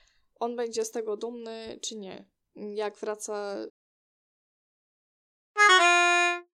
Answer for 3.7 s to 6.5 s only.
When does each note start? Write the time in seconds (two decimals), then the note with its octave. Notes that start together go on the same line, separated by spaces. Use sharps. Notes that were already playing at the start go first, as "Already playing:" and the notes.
5.58 G#4
5.69 F#4
5.79 F4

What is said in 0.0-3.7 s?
on będzie z tego dumny, czy nie, jak wraca